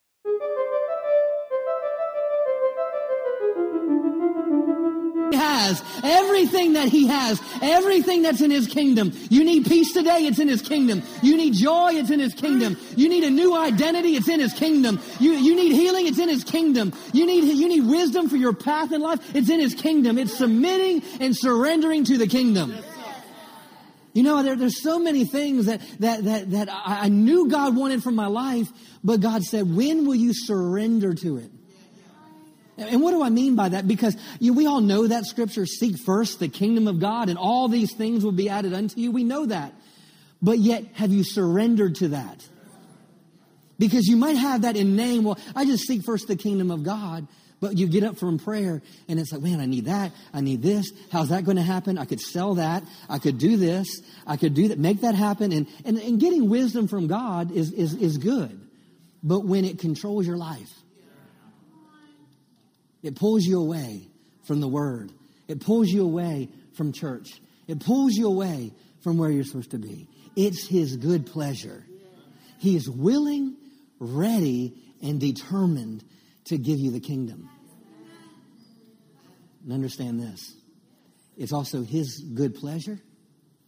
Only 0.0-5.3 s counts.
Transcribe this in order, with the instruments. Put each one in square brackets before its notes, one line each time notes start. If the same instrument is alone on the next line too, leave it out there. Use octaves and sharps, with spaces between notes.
[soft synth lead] G#4
D5
C5
D5
E5
D5
C5
E5
D5
E5
D5
D5
C5
C5
E5
D5
C5
B4
G#4
F4
E4
D4
E4
F4
E4
D4
E4
E4
E4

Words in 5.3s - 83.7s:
has. Everything that He has. Everything that's in His kingdom. You need peace today, it's in His kingdom. You need joy, it's in His kingdom. You need a new identity, it's in His kingdom. You, you need healing, it's in His kingdom. You need, you need wisdom for your path in life, it's in His kingdom. It's submitting and surrendering to the kingdom. You know, there, there's so many things that, that, that, that I, I knew God wanted from my life, but God said, when will you surrender to it? And what do I mean by that? Because you we all know that scripture, seek first the kingdom of God and all these things will be added unto you. We know that. But yet, have you surrendered to that? Because you might have that in name. Well, I just seek first the kingdom of God. But you get up from prayer and it's like, man, I need that. I need this. How's that going to happen? I could sell that. I could do this. I could do that. Make that happen. And, and, and getting wisdom from God is, is, is good. But when it controls your life, it pulls you away from the word. It pulls you away from church. It pulls you away from where you're supposed to be. It's his good pleasure. He is willing, ready, and determined to give you the kingdom. And understand this it's also His good pleasure